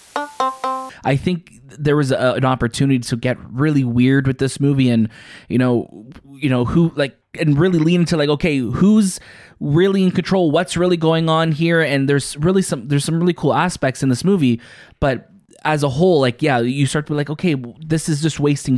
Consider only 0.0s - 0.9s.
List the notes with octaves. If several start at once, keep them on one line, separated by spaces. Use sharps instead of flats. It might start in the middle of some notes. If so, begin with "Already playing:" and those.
D4
C4
C4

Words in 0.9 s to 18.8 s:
I think there was a, an opportunity to get really weird with this movie, and you know, you know who like and really lean into like okay, who's really in control? What's really going on here? And there's really some there's some really cool aspects in this movie, but as a whole, like, yeah, you start to be like, okay, this is just wasting